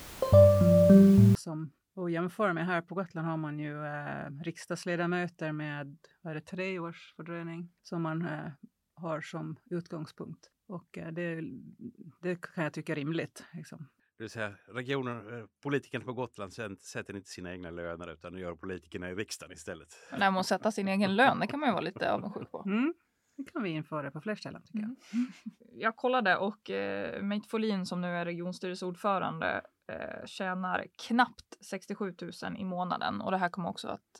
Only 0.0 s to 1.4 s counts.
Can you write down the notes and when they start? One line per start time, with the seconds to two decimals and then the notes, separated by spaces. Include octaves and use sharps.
0.22 C5
0.32 G2 D5
0.61 F3
0.89 G3
1.18 A2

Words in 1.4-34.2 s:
som och jämföra med här på Gotland har man ju eh, riksdagsledamöter med vad är det, tre års fördröjning som man eh, har som utgångspunkt. Och eh, det, det kan jag tycka är rimligt. Liksom. Det vill säga regionen, eh, politikerna på Gotland sätter inte sina egna löner utan det gör politikerna i riksdagen istället. Nej, men att sätta sin egen lön, det kan man ju vara lite avundsjuk på. Mm. Det kan vi införa på fler ställen tycker jag. Mm. Jag kollade och eh, Mate Folin som nu är regionstyrelseordförande eh, tjänar knappt 67 000 i månaden och det här kommer också att